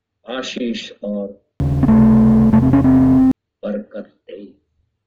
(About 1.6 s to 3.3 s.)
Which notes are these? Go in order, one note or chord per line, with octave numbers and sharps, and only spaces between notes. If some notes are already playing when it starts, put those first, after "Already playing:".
Already playing: D#2 C#3
C4
C#2 C3 A3
E2 C3 A3
C4
C#4
C4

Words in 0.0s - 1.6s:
आशीष और